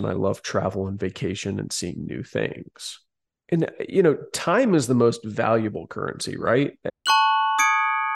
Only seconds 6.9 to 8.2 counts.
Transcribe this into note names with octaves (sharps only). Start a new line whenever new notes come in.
A5 C#6 F#6 F#7
D#6 G#6 C#7 D7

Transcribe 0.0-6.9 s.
And I love travel and vacation and seeing new things. And, you know, time is the most valuable currency, right?